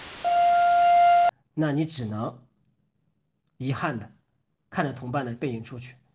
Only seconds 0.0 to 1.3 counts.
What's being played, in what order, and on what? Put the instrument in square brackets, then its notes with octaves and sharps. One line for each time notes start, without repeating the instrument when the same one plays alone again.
[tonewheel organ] F5